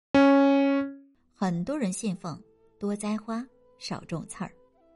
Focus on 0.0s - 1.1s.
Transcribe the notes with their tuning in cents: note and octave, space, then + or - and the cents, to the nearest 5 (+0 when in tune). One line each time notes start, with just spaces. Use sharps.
C#4 -5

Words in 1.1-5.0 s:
很多人信奉多栽花少种刺儿，